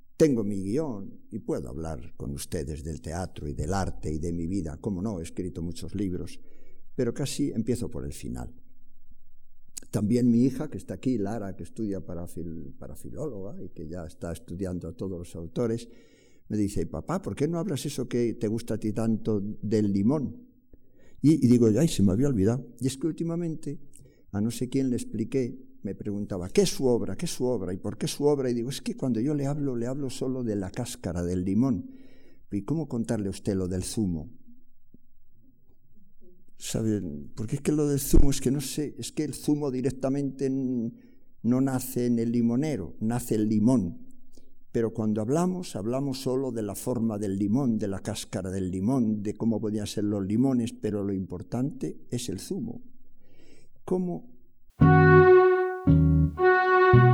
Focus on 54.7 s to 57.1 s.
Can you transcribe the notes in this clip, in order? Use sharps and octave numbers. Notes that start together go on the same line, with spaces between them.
F#2 D#3 A#3 C#4 F#4
D#2 D#3 F#3 C#4
F#4
B2 G#3